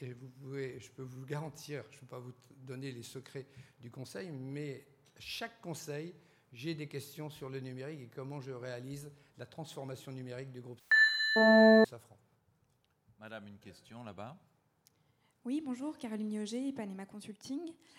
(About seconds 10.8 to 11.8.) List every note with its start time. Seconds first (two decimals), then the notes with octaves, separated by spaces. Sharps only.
10.91 A6
11.36 A3